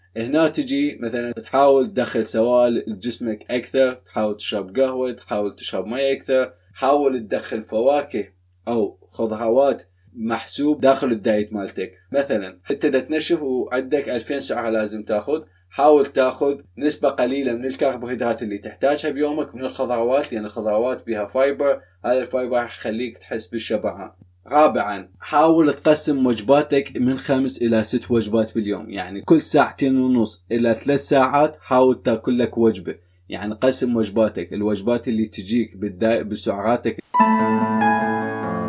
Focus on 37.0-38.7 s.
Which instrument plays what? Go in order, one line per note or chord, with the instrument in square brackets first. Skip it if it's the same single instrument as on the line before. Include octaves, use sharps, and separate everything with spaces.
[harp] B5
A3 A5
A2
A3
A2 G#5
A2
C#4
F2